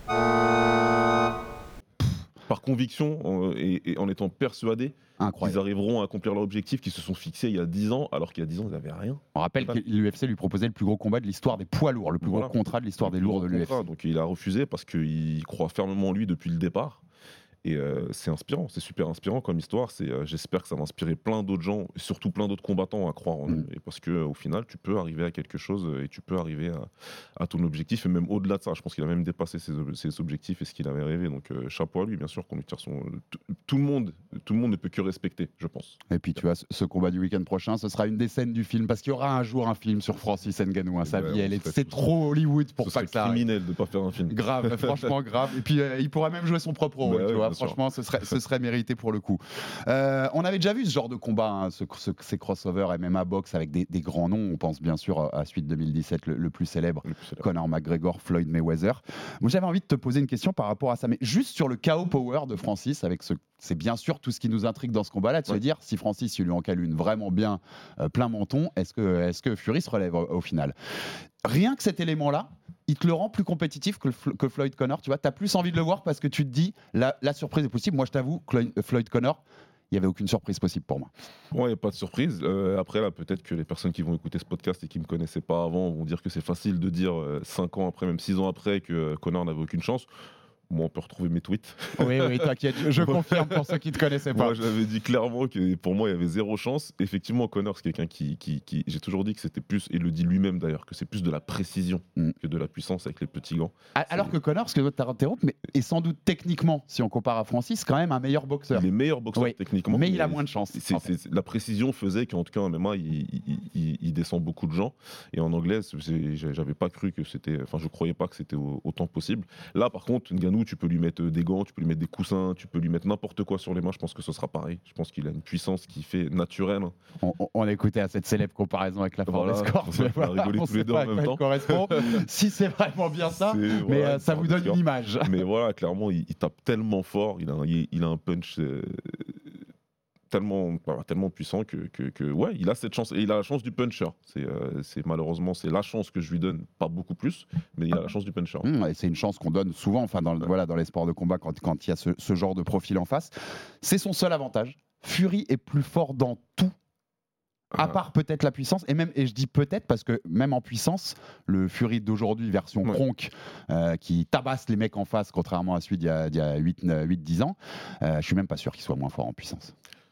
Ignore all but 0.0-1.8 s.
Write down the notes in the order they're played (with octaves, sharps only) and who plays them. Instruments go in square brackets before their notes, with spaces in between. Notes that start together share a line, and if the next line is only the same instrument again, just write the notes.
[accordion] A#2 A3 F#5 D#6